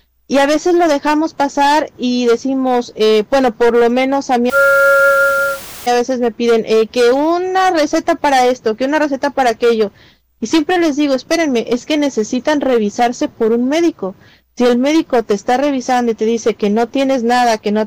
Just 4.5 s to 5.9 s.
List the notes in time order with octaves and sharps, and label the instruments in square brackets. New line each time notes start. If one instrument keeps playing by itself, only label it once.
[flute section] C#5 F6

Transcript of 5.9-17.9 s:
a veces me piden eh, que una receta para esto, que una receta para aquello. Y siempre les digo, espérenme, es que necesitan revisarse por un médico. Si el médico te está revisando y te dice que no tienes nada, que no